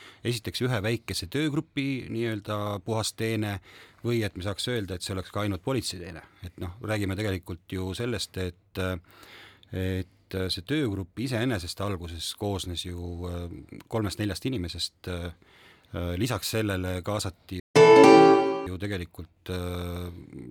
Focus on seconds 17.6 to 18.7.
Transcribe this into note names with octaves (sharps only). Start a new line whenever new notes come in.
E3 A4
C#4
G4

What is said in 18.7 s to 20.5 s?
ju tegelikult äh,